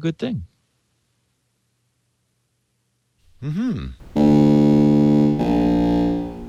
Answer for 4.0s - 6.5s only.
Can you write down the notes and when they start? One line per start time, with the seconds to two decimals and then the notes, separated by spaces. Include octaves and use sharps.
4.16 D2
5.39 A#1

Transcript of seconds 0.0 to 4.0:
good thing. Mm,